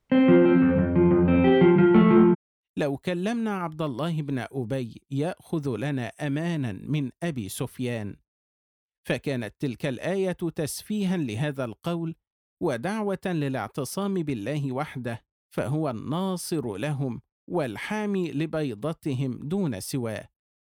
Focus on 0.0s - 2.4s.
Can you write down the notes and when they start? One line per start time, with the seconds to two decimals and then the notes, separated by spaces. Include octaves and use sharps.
0.12 C4
0.28 F3
0.45 C4
0.62 F2
0.78 F2
0.96 F3
1.11 F2
1.28 C4
1.44 G4
1.61 F3
1.78 F3
1.94 A3
2.10 F3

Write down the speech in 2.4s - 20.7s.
لو كلمنا عبد الله بن أبي يأخذ لنا امانا من أبي سفيان فكانت تلك الآية تسفيها لهذا القول ودعوة للاعتصام بالله وحده فهو الناصر لهم والحامي لبيضتهم دون سواه.